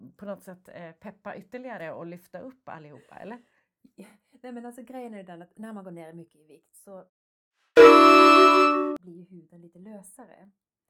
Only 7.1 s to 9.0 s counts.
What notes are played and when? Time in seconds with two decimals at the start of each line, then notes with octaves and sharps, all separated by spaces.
7.77 D4 E4 F#4 A#4 E6